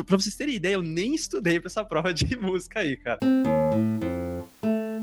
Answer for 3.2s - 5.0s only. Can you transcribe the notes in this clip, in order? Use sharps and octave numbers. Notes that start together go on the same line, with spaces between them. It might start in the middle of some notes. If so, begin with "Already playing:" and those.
C4
D#2
A2
F2
A3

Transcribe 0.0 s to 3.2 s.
Pra vocês terem ideia, eu nem estudei pra essa prova de música aí, cara.